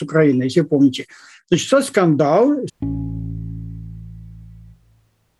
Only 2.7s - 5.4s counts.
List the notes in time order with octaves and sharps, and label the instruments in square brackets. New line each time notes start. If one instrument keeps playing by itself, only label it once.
[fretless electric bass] A1 C#4